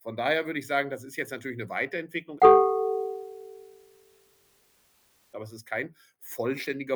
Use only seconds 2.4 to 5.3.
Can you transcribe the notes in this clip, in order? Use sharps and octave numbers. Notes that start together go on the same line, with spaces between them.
G4 A4 F#5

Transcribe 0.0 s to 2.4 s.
von daher würde ich sagen, das ist jetzt natürlich eine Weiterentwicklung,